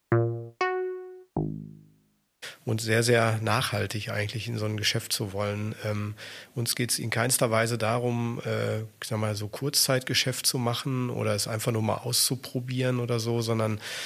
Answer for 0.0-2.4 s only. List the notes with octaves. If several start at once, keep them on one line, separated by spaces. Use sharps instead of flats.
A#2
F#4
G#1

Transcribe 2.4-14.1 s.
und sehr, sehr nachhaltig eigentlich in so ein Geschäft zu wollen. Ähm, uns geht es in keinster Weise darum, äh, ich sag mal, so Kurzzeitgeschäft zu machen oder es einfach nur mal auszuprobieren oder so, sondern